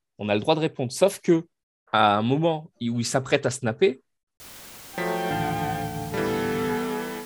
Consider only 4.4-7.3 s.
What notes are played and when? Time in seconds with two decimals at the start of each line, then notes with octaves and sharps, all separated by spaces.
4.98 F3 F#3 A3 G5 B6
5.30 D#1 A1 D3 D#3 F5 A5
6.14 E3 G3 B3 A4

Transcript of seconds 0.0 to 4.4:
On a le droit de répondre. Sauf que à un moment où ils s'apprêtent à snapper,